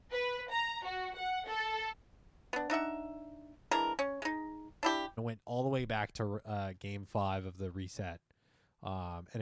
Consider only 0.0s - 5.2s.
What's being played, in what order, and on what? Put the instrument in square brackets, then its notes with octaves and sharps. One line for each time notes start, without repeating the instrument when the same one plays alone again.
[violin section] B4
A#5
F#4
F#5
A4
[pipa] B3 D4
D4 D#4 E5 F#5
E3 G#3 D4 A#4
C#4
G#3 D#4
D4 E4 G4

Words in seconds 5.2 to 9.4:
it went all the way back to uh game 5 of the reset. Um and